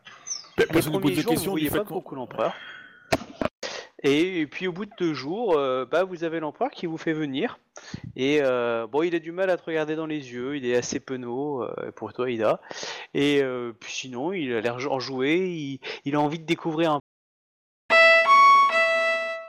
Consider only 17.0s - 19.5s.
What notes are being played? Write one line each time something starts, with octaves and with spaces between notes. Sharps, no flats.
E5
C#6
E5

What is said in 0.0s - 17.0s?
Personne ne pose de jours, vous questions voyez pas beaucoup l'empereur. Et, et puis au bout de deux jours, euh, bah, vous avez l'empereur qui vous fait venir. Et euh, bon, il a du mal à te regarder dans les yeux, il est assez penaud euh, pour toi, Ida. Et euh, puis sinon, il a l'air enjoué, il, il a envie de découvrir un